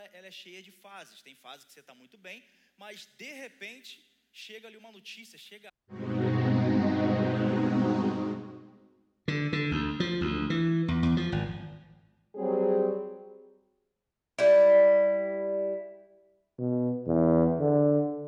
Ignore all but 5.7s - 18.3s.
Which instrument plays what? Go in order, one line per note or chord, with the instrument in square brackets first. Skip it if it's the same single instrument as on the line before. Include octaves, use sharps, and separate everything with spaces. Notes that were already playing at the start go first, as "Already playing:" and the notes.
[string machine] G2 B2 G#3 C4 D#4 F#4
[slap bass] D3
D3
D2
F3
D2
E3
E2
E2
F3
G#1
[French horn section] F#3 G3 C4 G#4
[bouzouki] G3 E4
[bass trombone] B2
E2
D3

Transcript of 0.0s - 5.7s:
ela é cheia de fases. Tem fases que você está muito bem, mas de repente chega ali uma notícia, chega